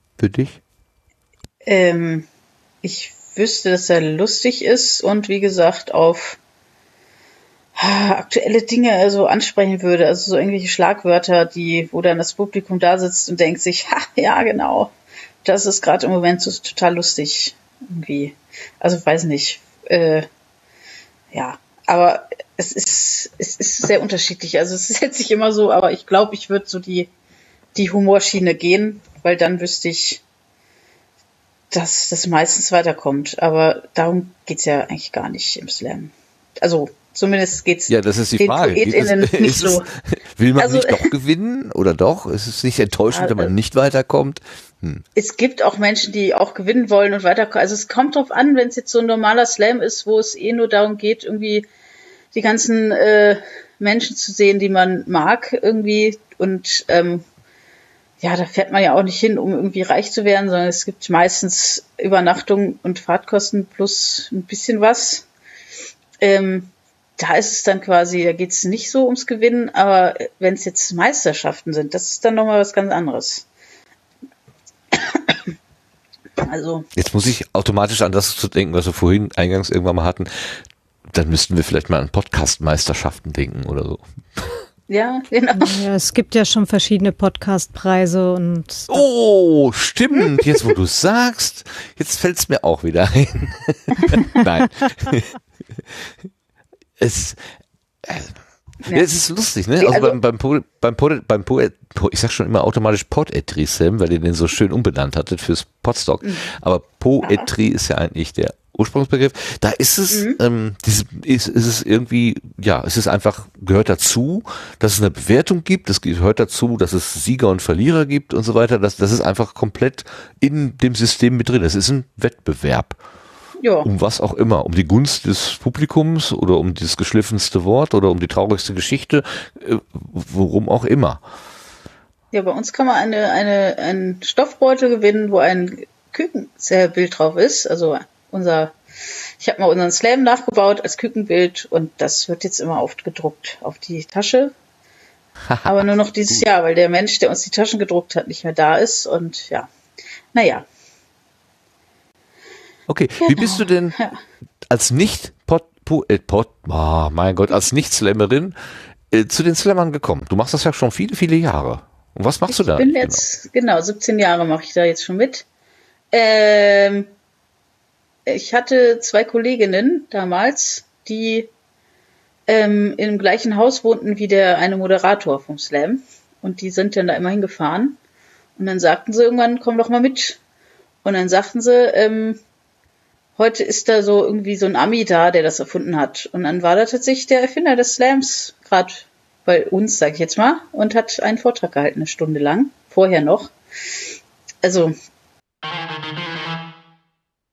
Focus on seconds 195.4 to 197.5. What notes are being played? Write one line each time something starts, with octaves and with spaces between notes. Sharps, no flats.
D#3
F3
E3
D#3
D#3
F3
E3
D#3
E3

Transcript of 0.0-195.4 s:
für dich? Ähm, ich wüsste, dass er lustig ist und wie gesagt auf ah, aktuelle Dinge also ansprechen würde, also so irgendwelche Schlagwörter, die, wo dann das Publikum da sitzt und denkt sich, ha, ja genau, das ist gerade im Moment so total lustig irgendwie. Also weiß nicht, äh, ja, aber es ist es ist sehr unterschiedlich. Also es ist jetzt nicht immer so, aber ich glaube, ich würde so die die Humorschiene gehen, weil dann wüsste ich, dass das meistens weiterkommt. Aber darum geht's ja eigentlich gar nicht im Slam. Also zumindest geht's Ja, das ist die Frage. Es- nicht es- so. Will man Also- nicht doch gewinnen oder doch? Ist es nicht enttäuschend, Ja, wenn man äh, nicht weiterkommt? Es gibt auch Menschen, die auch gewinnen wollen und weiterkommen. Also es kommt drauf an, wenn es jetzt so ein normaler Slam ist, wo es eh nur darum geht, irgendwie die ganzen äh, Menschen zu sehen, die man mag irgendwie und ähm, ja, da fährt man ja auch nicht hin, um irgendwie reich zu werden, sondern es gibt meistens Übernachtung und Fahrtkosten plus ein bisschen was. Ähm, da ist es dann quasi, da geht es nicht so ums Gewinnen, aber wenn es jetzt Meisterschaften sind, das ist dann nochmal was ganz anderes. Also, Jetzt muss ich automatisch an das zu denken, was wir vorhin eingangs irgendwann mal hatten. Dann müssten wir vielleicht mal an Podcast-Meisterschaften denken oder so. Ja, genau. Ja, es gibt ja schon verschiedene Podcastpreise und Oh, stimmt. Jetzt, wo du sagst, jetzt fällt's mir auch wieder ein. Nein. es, äh, ja. es ist lustig, ne? Also, Also- beim, beim, Po- beim, Po- beim Poet, Po- ich sag schon immer automatisch Poetry Sam, weil ihr den so schön umbenannt hattet fürs Podstock. Aber Poetry ist ja eigentlich der Ursprungsbegriff. Da ist es, ähm, diese, ist, ist es irgendwie, ja, es ist einfach, gehört dazu, dass es eine Bewertung gibt, es gehört dazu, dass es Sieger und Verlierer gibt und so weiter. Das, das ist einfach komplett in dem System mit drin. Es ist ein Wettbewerb. Ja, Um was auch immer. Um die Gunst des Publikums oder um das geschliffenste Wort oder um die traurigste Geschichte, äh, worum auch immer. ja, bei uns kann man eine, eine, einen Stoffbeutel gewinnen, wo ein Kükenbild drauf ist. Also unser, ich habe mal unseren Slam nachgebaut als Kükenbild und das wird jetzt immer oft gedruckt auf die Tasche. Aber nur noch dieses Jahr, weil der Mensch, der uns die Taschen gedruckt hat, nicht mehr da ist und ja. Naja, Okay, wie bist du denn ja. als nicht Pod, po, äh, Pod, oh, mein Gott, als nicht Slammerin äh, zu den Slammern gekommen? Du machst das ja schon viele, viele Jahre. Und was machst ich du da? bin jetzt, genau, genau 17 Jahre mache ich da jetzt schon mit. Ähm, ich hatte zwei Kolleginnen damals, die ähm, im gleichen Haus wohnten wie der eine Moderator vom Slam. Und die sind dann da immer hingefahren. Und dann sagten sie irgendwann, komm doch mal mit. Und dann sagten sie, ähm, heute ist da so irgendwie so ein Ami da, der das erfunden hat. Und dann war da tatsächlich der Erfinder des Slams gerade bei uns, sag ich jetzt mal, und hat einen Vortrag gehalten, eine Stunde lang, vorher noch. Also,